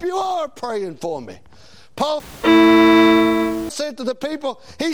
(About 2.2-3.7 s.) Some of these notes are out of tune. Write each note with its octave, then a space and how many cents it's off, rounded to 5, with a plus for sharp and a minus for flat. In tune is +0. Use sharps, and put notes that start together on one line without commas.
A3 +25 E4 +0